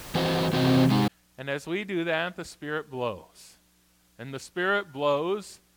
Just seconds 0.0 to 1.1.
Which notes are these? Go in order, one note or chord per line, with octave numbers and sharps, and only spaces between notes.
E3 C4 F#4 C5 D#5
C3 E3 C4 F#4 C5 D#5
G#3 D#4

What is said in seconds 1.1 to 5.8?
And as we do that, the Spirit blows. And the Spirit blows,